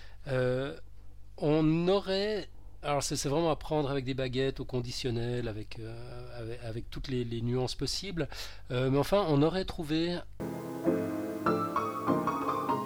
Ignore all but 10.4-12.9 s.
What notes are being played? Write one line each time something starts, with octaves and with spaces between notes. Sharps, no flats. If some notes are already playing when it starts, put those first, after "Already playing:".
Already playing: F2 C3 E3 G#3
G#2 F3 A3 C4 E4
A2 F3 A3 D4 D6 E6
C#6 D#6
D2 C#3 F3 A#3 D#4 C6 D6
C#6 D#6
D#6
C6 D6
C3 G#3 A#5 C6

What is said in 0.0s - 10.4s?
Euh, on aurait, alors c'est vraiment à prendre avec des baguettes au conditionnel, avec, euh, avec, toutes les, nuances possibles, mais enfin on aurait trouvé,